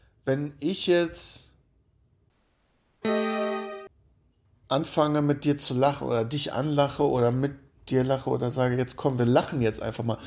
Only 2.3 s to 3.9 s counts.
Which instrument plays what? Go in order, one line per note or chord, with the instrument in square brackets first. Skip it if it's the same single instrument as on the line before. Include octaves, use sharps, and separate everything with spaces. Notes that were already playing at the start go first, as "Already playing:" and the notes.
[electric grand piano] A3 [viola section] G4 D#5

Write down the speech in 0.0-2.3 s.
wenn ich jetzt